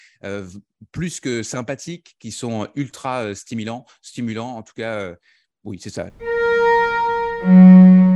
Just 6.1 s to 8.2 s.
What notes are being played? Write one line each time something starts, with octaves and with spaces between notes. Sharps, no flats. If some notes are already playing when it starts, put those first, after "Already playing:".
A#4
F#3